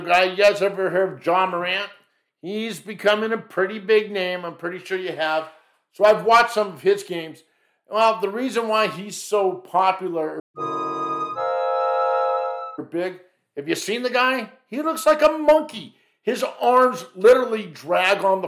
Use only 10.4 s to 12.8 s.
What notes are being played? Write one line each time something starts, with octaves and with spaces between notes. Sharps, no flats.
C#2 F#2 B2 D3 E4 D#6
A#4 C5 D#5 F5 G#5 E6